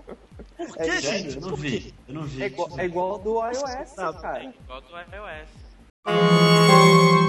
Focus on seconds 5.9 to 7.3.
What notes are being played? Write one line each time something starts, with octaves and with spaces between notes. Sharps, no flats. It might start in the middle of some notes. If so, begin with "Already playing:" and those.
E3 F3 G#3 F4 D#5 C#6
G3 G4 C5 C#5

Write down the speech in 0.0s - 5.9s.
Por que, é, gente? Eu não vi, eu não vi. É igual, é igual do iOS, cara. É igual do iOS.